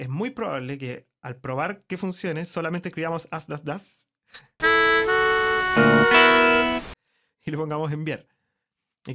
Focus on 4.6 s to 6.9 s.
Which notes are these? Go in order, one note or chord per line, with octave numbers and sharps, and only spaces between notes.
E4 A4
F#4
D2 A#2 A#4
B3 E4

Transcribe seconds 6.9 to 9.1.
y le pongamos enviar. Y